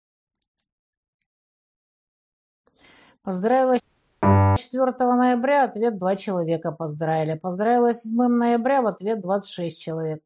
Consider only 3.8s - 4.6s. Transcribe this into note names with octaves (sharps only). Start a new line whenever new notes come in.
G2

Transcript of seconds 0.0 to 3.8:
Поздравила